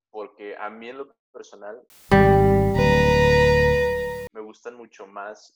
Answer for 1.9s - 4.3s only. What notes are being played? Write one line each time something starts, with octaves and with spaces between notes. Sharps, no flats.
G#1 G3
D1 B4 A#5